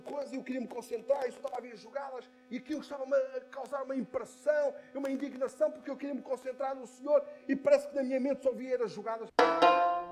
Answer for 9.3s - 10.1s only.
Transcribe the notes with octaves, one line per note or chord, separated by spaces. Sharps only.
E3 E4
F3 F4